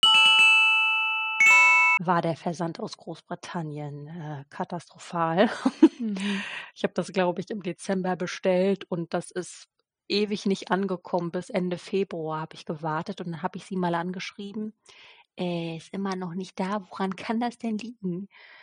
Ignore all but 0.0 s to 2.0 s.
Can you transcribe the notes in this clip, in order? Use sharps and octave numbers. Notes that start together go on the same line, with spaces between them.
A5 E6 F#7
E7
F#7
E7
C#7
B5 E6 E7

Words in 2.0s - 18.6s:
war der Versand aus Großbritannien äh, katastrophal. Mhm. Ich habe das, glaube ich, im Dezember bestellt und das ist ewig nicht angekommen. Bis Ende Februar habe ich gewartet und dann habe ich sie mal angeschrieben. Äh, ist immer noch nicht da. Woran kann das denn liegen?